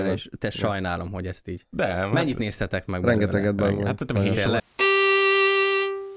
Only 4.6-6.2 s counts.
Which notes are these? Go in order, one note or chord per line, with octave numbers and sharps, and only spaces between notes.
G4